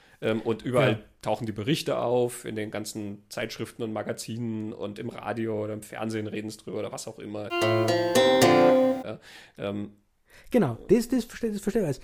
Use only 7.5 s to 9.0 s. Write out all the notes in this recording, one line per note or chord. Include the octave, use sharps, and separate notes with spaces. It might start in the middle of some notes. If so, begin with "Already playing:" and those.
Already playing: F4
A2
F3
D#2 C4
D3 F3